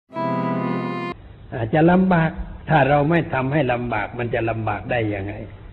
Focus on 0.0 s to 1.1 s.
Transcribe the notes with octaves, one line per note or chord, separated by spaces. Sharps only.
C3 F3 G#3 B3 E4
F4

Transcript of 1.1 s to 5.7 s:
อาจจะลำบากถ้าเราไม่ทำให้ลำบาก มันจะลำบากได้ยังไง